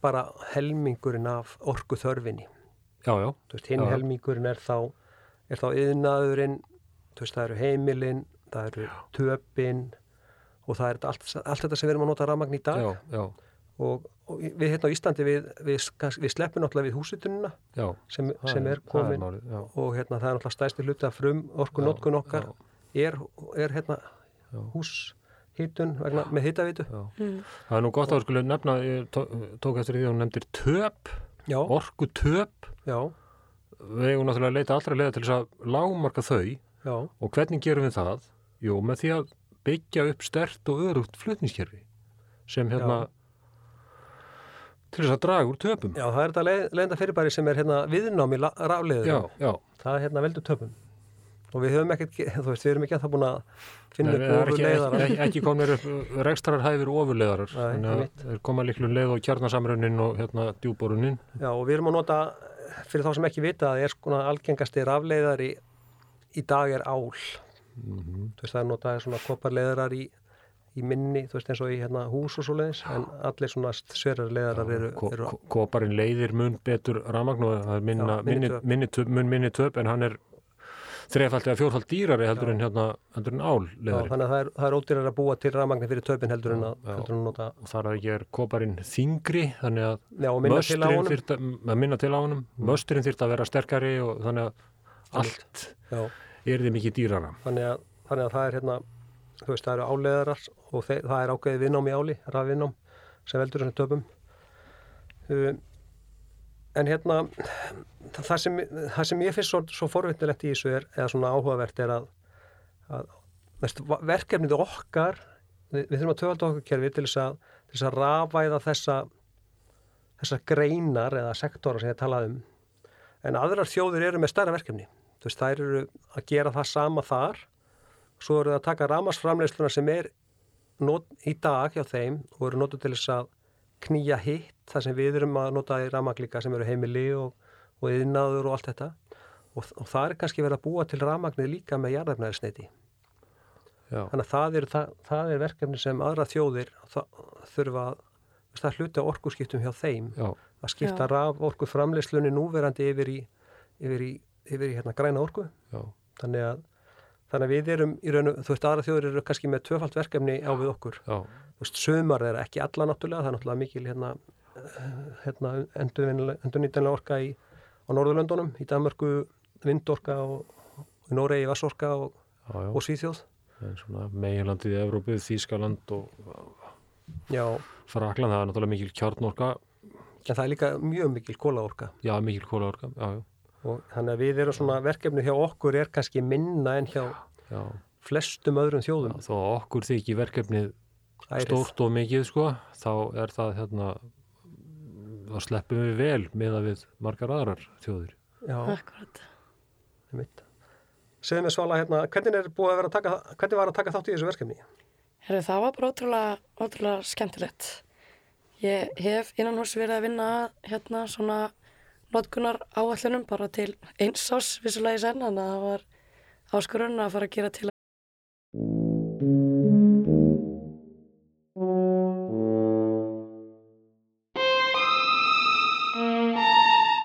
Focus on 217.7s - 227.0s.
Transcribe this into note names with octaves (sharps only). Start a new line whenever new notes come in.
A1
C#3
G#3
D#2
F#3
A2
C5
D#6 E6
A#3
A5 A#5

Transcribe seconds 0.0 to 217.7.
bara helmingurinn af orku þörfinni. Já, já. Veist, hinn já. helmingurinn er þá, er þá yðnaðurinn, veist, það eru heimilinn, það eru töpinn og það er allt, allt þetta sem við erum að nota rafmagn í dag. Já, já. Og, og við hérna á Íslandi við, við, við sleppum náttúrulega við húsitununa Já, sem, sem er- er komin er málið, já. og hérna það er náttúrulega stæsti hluti af frum orku notkun okkar er, er hérna húshitun vegna, með hitavitu já. Það er nú gott að við skulle nefna, ég tó- tók eftir því að hún nefndir töp, já, orku töp. já, Við eigum náttúrulega að leita allra leiða til þess að lágmarka þau. Já, og hvernig gerum við það? Jú, með því að byggja upp stert og örugt flutningskerfi sem hérna til þess að draga úr töpum. já, það er þetta leið, leiðenda fyrirbæri sem er hérna viðnám í rafleiður já, já. það er hérna veldur töpum og við höfum ekkert, þú veist, við erum ekki að það búin að finna upp það er ofur ekki, ekki, komnir upp rekstrarhæfir ofurleiðarar Nei, þannig að koma líklu leið og kjarnasamrunnin og hérna djúborunin Já, og við erum að nota, fyrir þá sem ekki vita, það er svona algengasti rafleiðari í dag er ál. Mhm. Þú veist, það er notaði svona kopparleiðarar í, í minni, þú veist, eins og í hérna, hús og svo leiðis, en allir svona sverar leiðarar eru, eru ko- Koparinn leiðir mun betur ramagn og það er minna, Já, minni minni, töp. mun minni töp en hann er þrefald eða fjórfald dýrari heldur Já. en hérna heldur en ál Já, leiðarinn þannig að það er, er ódýrar að búa til rafmagni fyrir töpin heldur en að, Já. heldur en að nota, og þar að ekki er koparinn þingri þannig að já, honum. þyrft að, að minna til á honum möstrin þyrft að vera sterkari og þannig að allt Já, er þið mikið dýrara þannig að, þannig að það er hérna, þú veist, það eru áleiðarar og þeir, það er ákveðið vinnám í áli, rafvinnám, sem veldur þessum töpum. Um, en hérna, það sem, það sem ég finnst svo, svo forvitnilegt í þessu er, eða svona áhugavert er að, að veist, verkefnið okkar, við, við þurfum að töfalda okkur kerfi til þess að, til að rafaða þessa, þessa greinar eða sektora sem ég talaði um. En aðrar þjóðir eru með stærra verkefni. Þú veist, þær eru að gera það sama þar svo eru það að taka ramasframleiðsluna sem er not, í dag hjá þeim og eru notuð til þess að knýja hitt, það sem við erum að nota í ramaglíka sem eru heimili og, og yðnaður og allt þetta. Og, og það er kannski verið að búa til ramagnir líka með jarðefnæðisneiti Já, þannig að það er, það, það er verkefni sem aðra þjóðir það, þurfa að það hluti á orkuskiptum hjá þeim já, að skipta Já. raf orku framleiðslunni núverandi yfir í, yfir í, yfir í hérna, græna orku. Já, þannig að, þannig að við erum í raun og þú veist aðra þjóður eru kannski með tvöfalt verkefni á við okkur. Já, þú veist sumar er ekki alla náttúrulega það er náttúrulega mikil hérna, eh, hérna endurnýtanlega orka í, á Norðurlöndunum í Danmarku vindorka og, og í Noregi vassorka og, og Svíþjóð. Meginlandið í Evrópu, Þýskaland og já, Frakland, það er náttúrulega mikil kjarnorka. En það er líka mjög mikil kólaorka já, mikil kólaorka, já, og þannig að við erum svona verkefni hjá okkur er kannski minna en hjá já, já. flestum öðrum þjóðum þó að okkur þykir verkefnið Ærið. stórt og mikið sko, þá er það hérna þá sleppum við vel með að við margar aðrar þjóðir Já, Akkurat. einmitt. Segðu mér Svala hérna, hvernig er búið að vera að taka, hvernig var að taka þátt í þessu verkefni? Herri, það var bara ótrúlega, ótrúlega skemmtilegt. Ég hef innan hús verið að vinna að, hérna svona notkunar áallunum bara til eins ás vissulega í senn, þannig að það var áskurinn að fara að gera til